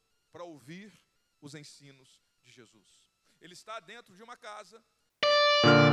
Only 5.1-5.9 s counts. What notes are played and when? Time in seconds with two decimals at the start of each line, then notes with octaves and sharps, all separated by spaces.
5.23 D5
5.63 A#2 D3 F6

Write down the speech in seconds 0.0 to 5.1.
para ouvir os ensinos de Jesus. Ele está dentro de uma casa